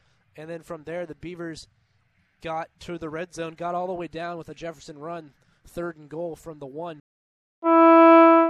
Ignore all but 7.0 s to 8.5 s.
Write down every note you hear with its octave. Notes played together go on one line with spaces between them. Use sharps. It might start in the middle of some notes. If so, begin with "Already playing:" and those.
E4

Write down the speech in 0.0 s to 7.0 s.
And then from there, the Beavers got to the red zone, got all the way down with a Jefferson run, third and goal from the one.